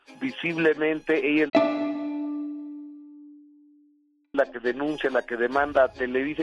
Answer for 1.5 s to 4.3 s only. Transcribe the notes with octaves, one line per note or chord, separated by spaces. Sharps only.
D4 E5